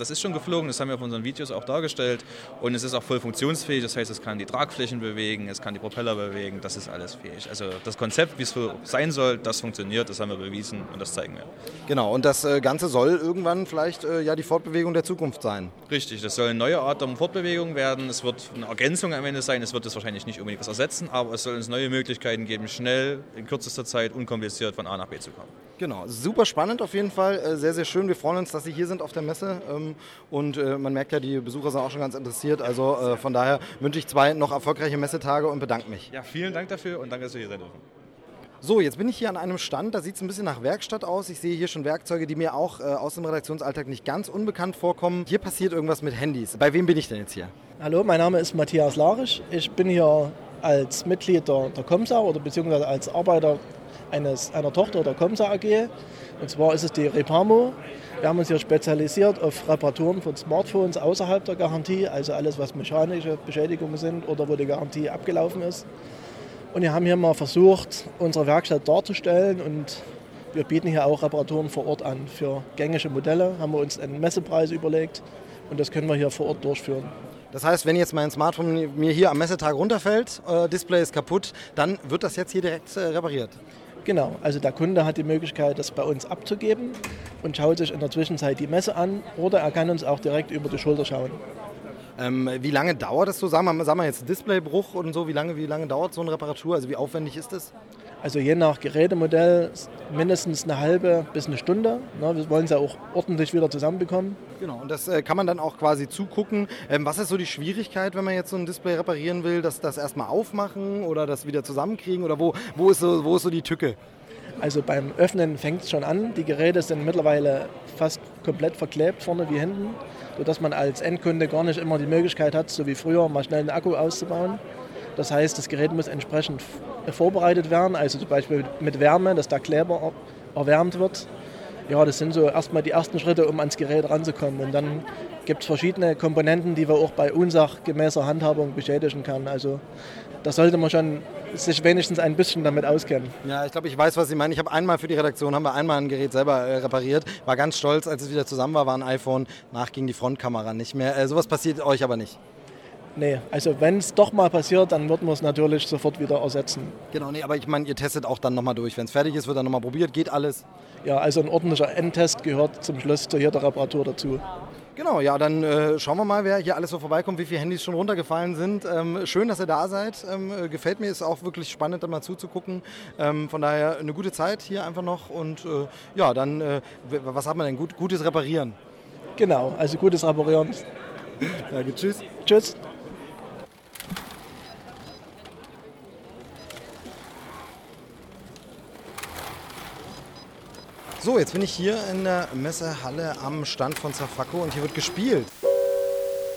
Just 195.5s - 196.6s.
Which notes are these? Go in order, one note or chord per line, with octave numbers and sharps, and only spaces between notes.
G4 B4 C#5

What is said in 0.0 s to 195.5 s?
das ist schon geflogen. Das haben wir auf unseren Videos auch dargestellt. Und es ist auch voll funktionsfähig. Das heißt, es kann die Tragflächen bewegen, es kann die Propeller bewegen. Das ist alles fähig. Also das Konzept, wie es so sein soll, das funktioniert. Das haben wir bewiesen und das zeigen wir. Genau, und das äh, Ganze soll irgendwann vielleicht äh, ja die Fortbewegung der Zukunft sein. Richtig, das soll eine neue Art der Fortbewegung werden. Es wird eine Ergänzung am Ende sein. Es wird es wahrscheinlich nicht unbedingt was ersetzen, aber es soll uns neue Möglichkeiten geben, schnell, in kürzester Zeit, unkompliziert von A nach B zu kommen. Genau, super spannend auf jeden Fall, äh, sehr, sehr schön. Wir freuen uns, dass Sie hier sind auf der Messe ähm, und äh, man merkt ja, die Besucher sind auch schon ganz interessiert. Also äh, von daher wünsche ich zwei noch erfolgreiche Messetage und bedanke mich. Ja, vielen Dank dafür und danke, dass wir hier sein dürfen. So, jetzt bin ich hier an einem Stand, da sieht es ein bisschen nach Werkstatt aus. Ich sehe hier schon Werkzeuge, die mir auch äh, aus dem Redaktionsalltag nicht ganz unbekannt vorkommen. Hier passiert irgendwas mit Handys. Bei wem bin ich denn jetzt hier? Hallo, mein Name ist Matthias Larisch. Ich bin hier als Mitglied der, der Comsa oder beziehungsweise als Arbeiter eines, einer Tochter der Comsa AG. Und zwar ist es die Repamo. Wir haben uns hier spezialisiert auf Reparaturen von Smartphones außerhalb der Garantie, also alles, was mechanische Beschädigungen sind oder wo die Garantie abgelaufen ist. Und wir haben hier mal versucht, unsere Werkstatt darzustellen und wir bieten hier auch Reparaturen vor Ort an. Für gängige Modelle haben wir uns einen Messepreis überlegt und das können wir hier vor Ort durchführen. Das heißt, wenn jetzt mein Smartphone mir hier am Messetag runterfällt, äh, Display ist kaputt, dann wird das jetzt hier direkt äh, repariert. Genau, also der Kunde hat die Möglichkeit, das bei uns abzugeben und schaut sich in der Zwischenzeit die Messe an oder er kann uns auch direkt über die Schulter schauen. Ähm, wie lange dauert das so? Sagen wir, sagen wir jetzt Displaybruch und so, wie lange, wie lange dauert so eine Reparatur? Also wie aufwendig ist das? Also je nach Gerätemodell mindestens eine halbe bis eine Stunde. Ne, wir wollen es ja auch ordentlich wieder zusammenbekommen. Genau, und das äh, kann man dann auch quasi zugucken. Ähm, was ist so die Schwierigkeit, wenn man jetzt so ein Display reparieren will? Das, das erstmal aufmachen oder das wieder zusammenkriegen? Oder wo, wo, ist, so, wo ist so die Tücke? Also beim Öffnen fängt es schon an. Die Geräte sind mittlerweile fast komplett verklebt, vorne wie hinten, sodass man als Endkunde gar nicht immer die Möglichkeit hat, so wie früher, mal schnell einen Akku auszubauen. Das heißt, das Gerät muss entsprechend vorbereitet werden, also zum Beispiel mit Wärme, dass der Kleber erwärmt wird. Ja, das sind so erstmal die ersten Schritte, um ans Gerät ranzukommen. Und dann gibt es verschiedene Komponenten, die wir auch bei unsachgemäßer Handhabung beschädigen kann. Also da sollte man schon sich wenigstens ein bisschen damit auskennen. Ja, ich glaube, ich weiß, was Sie meinen. Ich habe einmal für die Redaktion, haben wir einmal ein Gerät selber äh, repariert, war ganz stolz, als es wieder zusammen war, war ein iPhone, nach ging die Frontkamera nicht mehr. Äh, sowas passiert euch aber nicht. Nee, also wenn es doch mal passiert, dann würden wir es natürlich sofort wieder ersetzen. Genau, nee, aber ich meine, ihr testet auch dann nochmal durch. Wenn es fertig ist, wird dann nochmal probiert, geht alles. Ja, also ein ordentlicher Endtest gehört zum Schluss zu jeder Reparatur dazu. Genau, ja, dann äh, schauen wir mal, wer hier alles so vorbeikommt, wie viele Handys schon runtergefallen sind. Ähm, schön, dass ihr da seid. Ähm, äh, gefällt mir, ist auch wirklich spannend, da mal zuzugucken. Ähm, von daher eine gute Zeit hier einfach noch. Und äh, ja, dann, äh, was hat man denn? Gut, gutes Reparieren. Genau, also gutes Reparieren. Danke, tschüss. Tschüss. So, jetzt bin ich hier in der Messehalle am Stand von Zafaco und hier wird gespielt.